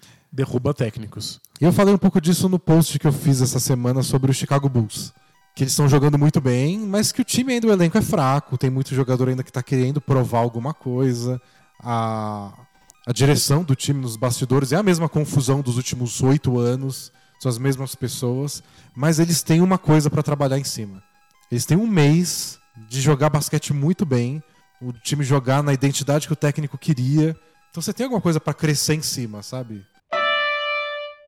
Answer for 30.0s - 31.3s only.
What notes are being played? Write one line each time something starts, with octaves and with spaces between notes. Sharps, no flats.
D5 E5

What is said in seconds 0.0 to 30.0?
Derruba técnicos. E eu falei um pouco disso no post que eu fiz essa semana sobre o Chicago Bulls. Que eles estão jogando muito bem, mas que o time ainda, o elenco é fraco. Tem muito jogador ainda que tá querendo provar alguma coisa. A, a direção do time nos bastidores é a mesma confusão dos últimos oito anos. São as mesmas pessoas. Mas eles têm uma coisa pra trabalhar em cima. Eles têm um mês de jogar basquete muito bem. O time jogar na identidade que o técnico queria. Então você tem alguma coisa pra crescer em cima, sabe?